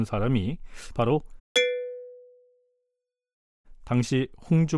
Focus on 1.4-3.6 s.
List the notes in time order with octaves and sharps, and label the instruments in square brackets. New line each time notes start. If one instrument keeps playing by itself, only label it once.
[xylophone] B4 A6 C7 D7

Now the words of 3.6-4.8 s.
당시 홍주